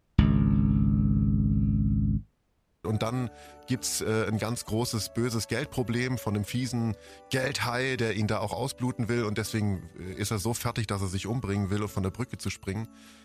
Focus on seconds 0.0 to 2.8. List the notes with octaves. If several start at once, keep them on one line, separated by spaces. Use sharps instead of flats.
G#1 C#2